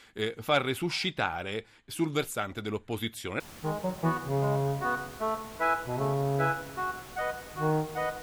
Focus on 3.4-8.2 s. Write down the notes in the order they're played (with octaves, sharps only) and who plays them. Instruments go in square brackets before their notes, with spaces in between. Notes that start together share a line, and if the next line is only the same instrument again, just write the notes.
[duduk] D#3 [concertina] G#3
[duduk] F#3
[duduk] E3 [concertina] B3 F#4
[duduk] C#3
[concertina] G#3
B3 F#4
A3
E4 B4 E5 G#5
[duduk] B2
[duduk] C#3 [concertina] A3
[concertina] E4 B4 E5 G#5
F#4
B4 D#5 F#5
[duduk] D#3 [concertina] F#4
[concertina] B4 D#5 F#5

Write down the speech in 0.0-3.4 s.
eh, far resuscitare sul versante dell'opposizione.